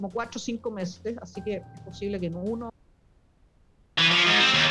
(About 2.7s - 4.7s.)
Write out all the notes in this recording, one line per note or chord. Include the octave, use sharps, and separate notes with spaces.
E3
F3
G#2
C4
D#2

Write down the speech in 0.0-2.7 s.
como cuatro o cinco meses, así que es posible que en uno